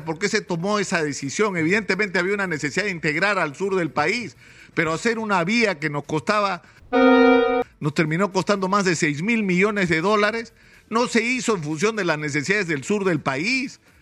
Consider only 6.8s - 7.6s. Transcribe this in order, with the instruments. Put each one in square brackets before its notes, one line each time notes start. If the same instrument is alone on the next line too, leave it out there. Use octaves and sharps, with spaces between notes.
[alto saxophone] B3 [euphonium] C4 [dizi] A#4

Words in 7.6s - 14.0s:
nos terminó costando más de 6 mil millones de dólares, no se hizo en función de las necesidades del sur del país,